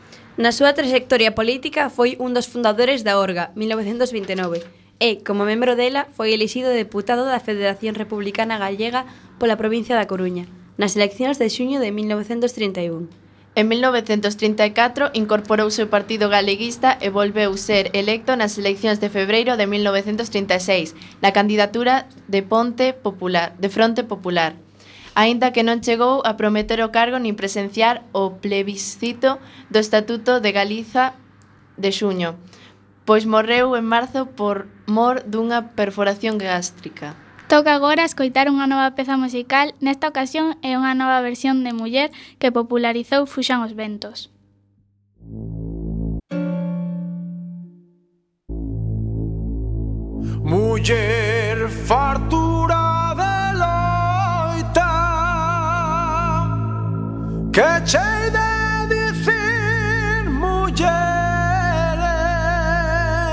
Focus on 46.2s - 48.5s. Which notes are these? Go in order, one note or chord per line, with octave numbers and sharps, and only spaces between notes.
F3 D4 C#5